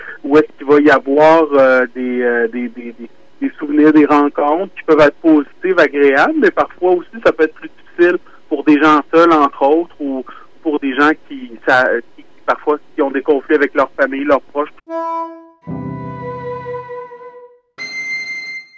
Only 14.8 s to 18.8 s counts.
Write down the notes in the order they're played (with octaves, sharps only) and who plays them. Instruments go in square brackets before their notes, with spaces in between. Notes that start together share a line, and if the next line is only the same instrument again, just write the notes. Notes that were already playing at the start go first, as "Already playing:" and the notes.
[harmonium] E4
[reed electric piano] E2 G2 C3 [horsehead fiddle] B4
[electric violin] C7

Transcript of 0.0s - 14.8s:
où est-ce qu'il va y avoir des, des, des, des, souvenirs, des rencontres qui peuvent être positives, agréables, mais parfois aussi ça peut être plus difficile pour des gens seuls, entre autres, ou pour des gens qui, ça, qui parfois ont des conflits avec leur famille, leurs proches,